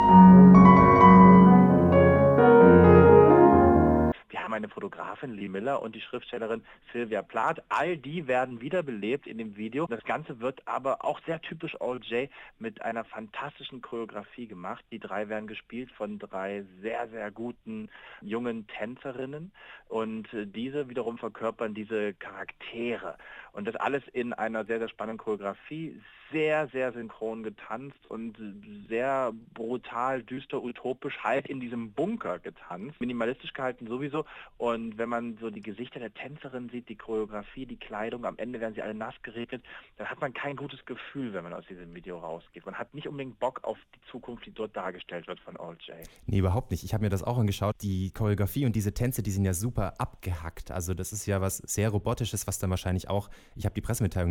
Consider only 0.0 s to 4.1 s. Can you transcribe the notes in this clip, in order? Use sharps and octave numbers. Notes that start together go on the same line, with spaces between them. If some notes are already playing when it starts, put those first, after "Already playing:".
Already playing: G#1 A#5
F#2
C#3
G#1 C#6
B5
G#1 C#6
C#6
F#2 B5
C#3
B3
F2
C#3 C#5
G#3
B3 A#4
F2
C#3 G#4
A#4
G#3 G#4
D#4
C#4 F4
D#2
D#3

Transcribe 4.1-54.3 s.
Wir haben eine Fotografin, Lee Miller, und die Schriftstellerin Sylvia Plath. All die werden wiederbelebt in dem Video. Das Ganze wird aber auch sehr typisch All J mit einer fantastischen Choreografie gemacht. Die drei werden gespielt von drei sehr, sehr guten jungen Tänzerinnen und äh, diese wiederum verkörpern diese Charaktere. Und das alles in einer sehr, sehr spannenden Choreografie, sehr, sehr synchron getanzt und sehr brutal, düster, utopisch halt in diesem Bunker getanzt. Minimalistisch gehalten sowieso. Und wenn man so die Gesichter der Tänzerin sieht, die Choreografie, die Kleidung, am Ende werden sie alle nass geregnet, dann hat man kein gutes Gefühl, wenn man aus diesem Video rausgeht. Man hat nicht unbedingt Bock auf die Zukunft, die dort dargestellt wird von Old Jay. Nee, überhaupt nicht. Ich habe mir das auch angeschaut. Die Choreografie und diese Tänze, die sind ja super abgehackt. Also das ist ja was sehr Robotisches, was dann wahrscheinlich auch, ich habe die Pressemitteilung